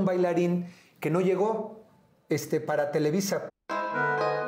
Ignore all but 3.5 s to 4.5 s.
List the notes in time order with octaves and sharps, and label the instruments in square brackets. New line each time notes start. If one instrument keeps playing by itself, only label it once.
[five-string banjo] G#3 E4 C5
[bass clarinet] D3 [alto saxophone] B3 [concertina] A#4 B4
[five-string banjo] C5 D#5 [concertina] G#5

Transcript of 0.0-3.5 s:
bailarín que no llegó este, para Televisa.